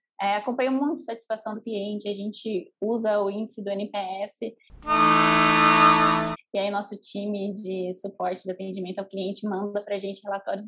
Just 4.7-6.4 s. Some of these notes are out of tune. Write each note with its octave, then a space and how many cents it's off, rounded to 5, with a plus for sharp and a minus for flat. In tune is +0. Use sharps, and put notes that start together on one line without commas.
E3 +0 A3 +5 D#4 -25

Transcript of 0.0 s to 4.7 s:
É, acompanho muito a satisfação do cliente, a gente usa o índice do NPS,